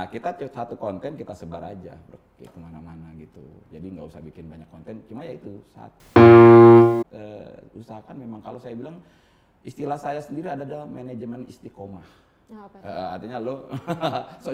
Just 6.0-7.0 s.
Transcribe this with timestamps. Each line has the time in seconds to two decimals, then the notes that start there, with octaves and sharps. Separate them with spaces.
6.16 A#2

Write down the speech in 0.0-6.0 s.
kita satu konten kita sebar aja bro, ke ke mana-mana gitu. Jadi nggak usah bikin banyak konten. Cuma ya itu saat